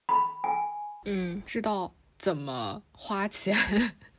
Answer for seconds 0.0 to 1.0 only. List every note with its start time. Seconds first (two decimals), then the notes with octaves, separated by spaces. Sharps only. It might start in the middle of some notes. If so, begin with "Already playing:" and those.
0.09 B5
0.44 G#5